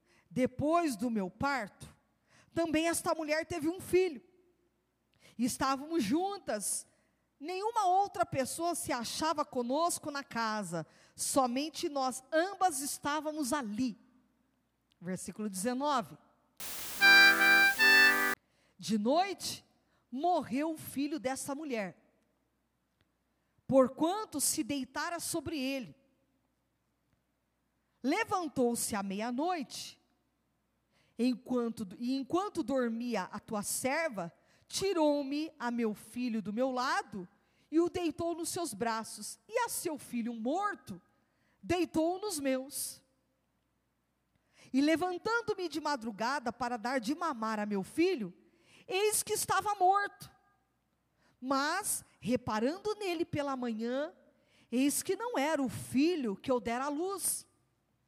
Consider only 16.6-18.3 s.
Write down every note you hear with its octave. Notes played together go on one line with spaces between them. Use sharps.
G3 B3 E4 G5
G5
B3 D4 G4 A5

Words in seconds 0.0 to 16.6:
depois do meu parto, também esta mulher teve um filho. Estávamos juntas. Nenhuma outra pessoa se achava conosco na casa, somente nós ambas estávamos ali. Versículo 19.